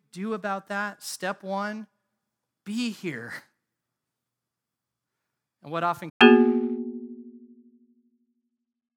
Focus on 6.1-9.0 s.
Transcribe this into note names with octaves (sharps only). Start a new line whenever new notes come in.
A#3 B3 F#4 G#4